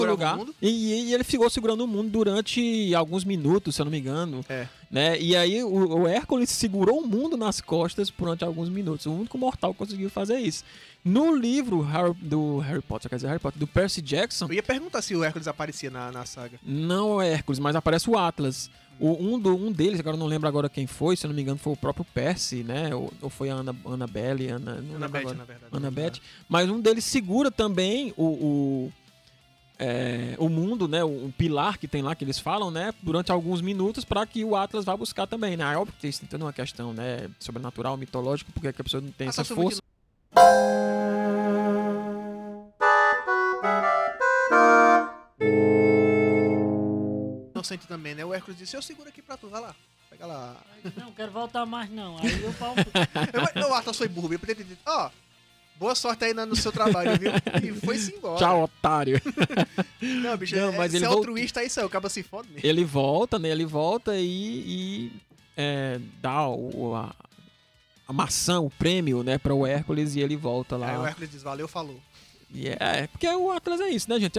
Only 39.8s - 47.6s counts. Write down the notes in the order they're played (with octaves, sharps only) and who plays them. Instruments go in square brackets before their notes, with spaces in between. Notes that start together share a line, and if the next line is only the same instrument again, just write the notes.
[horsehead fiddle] G#3 [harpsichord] C5 G5 G#5 [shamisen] E5 F5 B5
[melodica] G#4 B4 D5 A5
F#4 B4
G3 G#4 E5 F#5
G4 D5 E5 F5
B4 C5
A#3 D#4 F4 A#4
[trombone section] G#2 C3 [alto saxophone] A4